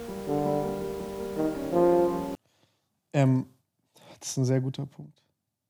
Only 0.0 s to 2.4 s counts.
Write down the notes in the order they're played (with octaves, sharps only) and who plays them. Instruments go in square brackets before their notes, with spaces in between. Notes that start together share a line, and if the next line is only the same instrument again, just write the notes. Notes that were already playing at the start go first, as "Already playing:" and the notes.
Already playing: [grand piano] A#3
G3
[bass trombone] D3 [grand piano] G3
[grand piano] G3
A#3
G3
G3
A#3
[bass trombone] D#3 [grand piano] A#3
[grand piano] C#4
[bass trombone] F3 [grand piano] A#3
[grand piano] G3
C#4